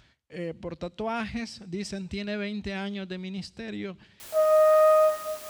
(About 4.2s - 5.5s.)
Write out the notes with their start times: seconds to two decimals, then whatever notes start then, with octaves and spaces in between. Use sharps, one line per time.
4.35 D#5